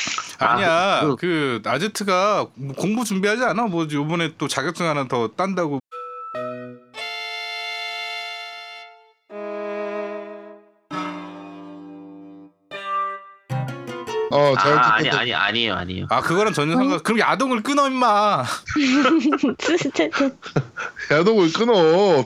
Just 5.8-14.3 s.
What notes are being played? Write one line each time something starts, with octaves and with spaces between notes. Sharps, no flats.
B4 E6
B2 B4 D#5
A4 F5
G#3 E4
G2 F3 D4
G3 D5
C3 D#3 G3
C#4 F4
B3 F4
F#4 A4 A#4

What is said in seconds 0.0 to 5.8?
아니야 그- 그, 아제트가 뭐 공부 준비하지 않아? 뭐 요번에 또 자격증 하나 더 딴다고.